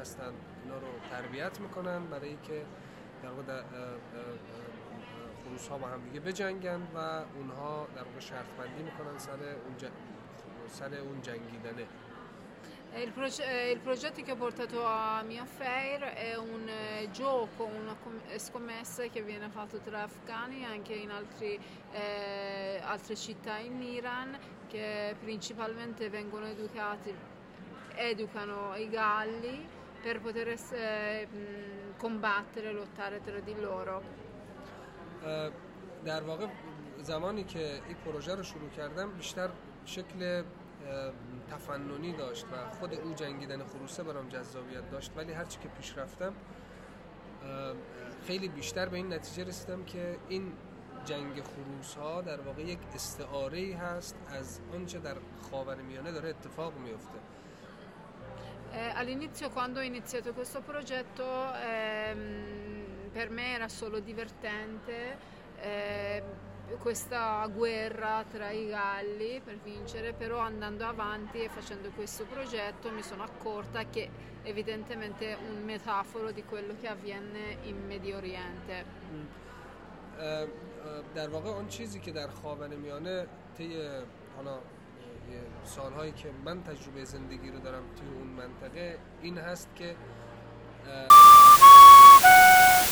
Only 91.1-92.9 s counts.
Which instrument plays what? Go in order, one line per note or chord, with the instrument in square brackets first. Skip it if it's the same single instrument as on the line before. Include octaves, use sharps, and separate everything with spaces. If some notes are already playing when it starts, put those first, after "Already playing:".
Already playing: [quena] D6
C#6
F#5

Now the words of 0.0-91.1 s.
هستن اینا رو تربیت می‌کنن برای که در واقع خروس ها با هم دیگه بجنگن و اونها در واقع شرط بندی می‌کنن سر اون. سر اون جنگیدنه Il, proge- il, progetto che ho portato a Mia Fair è un gioco, una scommessa che viene fatto tra afghani anche in altri, eh, altre città in Iran che principalmente vengono educati, educano i galli per poter essere, mh, combattere, lottare tra di loro. در واقع زمانی که این پروژه رو شروع کردم بیشتر شکل تفننی داشت و خود او جنگیدن خروسه برام جذابیت داشت ولی هرچی که پیش رفتم خیلی بیشتر به این نتیجه رسیدم که این جنگ خروس ها در واقع یک استعاره هست از آنچه در خاورمیانه داره اتفاق میفته all'inizio quando ho iniziato questo progetto ehm, per me era solo divertente. eh, questa guerra tra i galli per vincere, però andando avanti e facendo questo progetto mi sono accorta che evidentemente è un metaforo di quello che avviene in Medio Oriente. Mm. در واقع اون چیزی که در خاورمیانه طی حالا سالهایی که من تجربه زندگی رو دارم توی اون منطقه این هست که